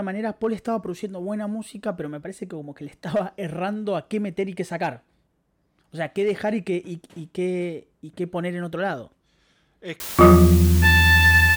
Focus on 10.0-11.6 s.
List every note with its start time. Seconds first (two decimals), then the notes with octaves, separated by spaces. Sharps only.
10.19 E2 F3 F#3 F4
10.83 A5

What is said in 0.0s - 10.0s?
manera Paul estaba produciendo buena música, pero me parece que como que le estaba errando a qué meter y qué sacar. O sea, qué dejar y qué, y, y qué, y qué poner en otro lado. Es